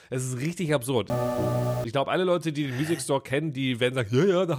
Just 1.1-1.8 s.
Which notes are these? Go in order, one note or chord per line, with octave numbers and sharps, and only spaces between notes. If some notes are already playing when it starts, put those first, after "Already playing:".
Already playing: B2 D5
B1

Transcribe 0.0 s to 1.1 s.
Es ist richtig absurd.